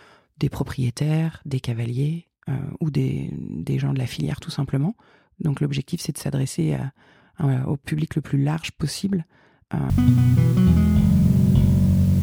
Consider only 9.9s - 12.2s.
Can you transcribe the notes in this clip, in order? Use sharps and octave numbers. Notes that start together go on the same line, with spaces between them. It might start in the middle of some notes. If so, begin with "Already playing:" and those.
Already playing: F#1
B3
B2
B3
B2 E3
F#3
E2
G#3
F#1
B2
F#1
E2